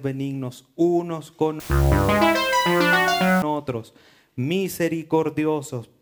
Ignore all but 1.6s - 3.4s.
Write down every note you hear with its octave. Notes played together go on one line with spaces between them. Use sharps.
C#2
G2
G#3
E4
C5
B5
F3
D4
F#4
F5
F#3